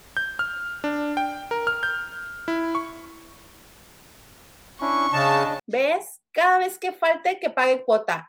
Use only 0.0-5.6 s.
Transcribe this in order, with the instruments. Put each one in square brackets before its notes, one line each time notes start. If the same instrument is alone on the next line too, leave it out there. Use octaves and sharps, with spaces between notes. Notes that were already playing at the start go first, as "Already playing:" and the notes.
[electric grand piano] G6
F6
D4
G5
A#4
F6
G6
E4
C#6
[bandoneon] C#4 D4 E4 [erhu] C#6
[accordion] C#3 A5 [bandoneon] D4 D#5